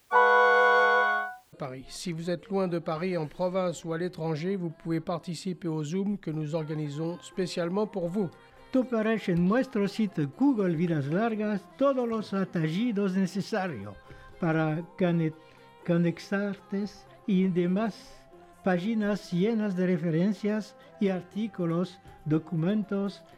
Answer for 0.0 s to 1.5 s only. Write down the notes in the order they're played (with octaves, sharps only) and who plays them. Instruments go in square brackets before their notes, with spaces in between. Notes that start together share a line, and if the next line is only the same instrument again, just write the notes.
[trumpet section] G#3 F5 C#6 [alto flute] B4 [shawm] F#5 [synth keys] A5 B5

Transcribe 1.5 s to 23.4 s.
Paris. Si vous êtes loin de Paris, en province ou à l'étranger, vous pouvez participer au Zoom que nous organisons spécialement pour vous. Toparás en nuestro sitio Google Vidas Largas todos los atallidos necesarios para conectarte y demás páginas llenas de referencias y artículos, documentos